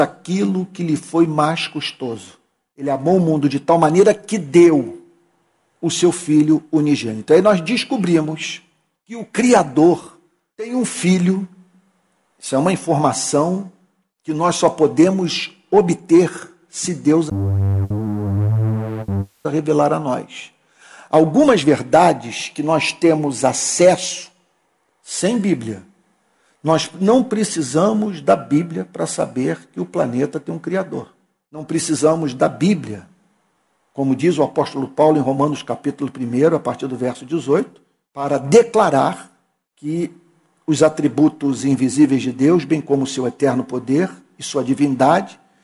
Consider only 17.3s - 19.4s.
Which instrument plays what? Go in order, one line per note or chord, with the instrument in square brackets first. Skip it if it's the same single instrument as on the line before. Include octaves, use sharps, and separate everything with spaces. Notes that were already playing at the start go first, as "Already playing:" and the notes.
[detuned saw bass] G2
G#2
A2
G#2
G2
G#2
A2
G2